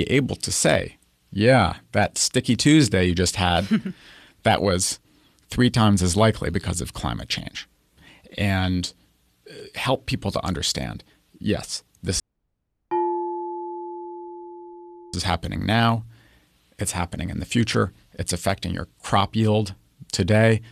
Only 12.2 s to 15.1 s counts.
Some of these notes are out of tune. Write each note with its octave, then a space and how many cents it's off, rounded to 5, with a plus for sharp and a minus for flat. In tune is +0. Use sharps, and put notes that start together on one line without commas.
F4 +0 A5 -30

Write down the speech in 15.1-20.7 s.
is happening now, it's happening in the future, it's affecting your crop yield today,